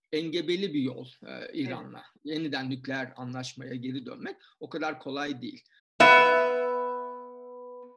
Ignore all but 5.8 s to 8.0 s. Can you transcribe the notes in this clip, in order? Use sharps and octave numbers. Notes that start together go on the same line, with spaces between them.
B3 E5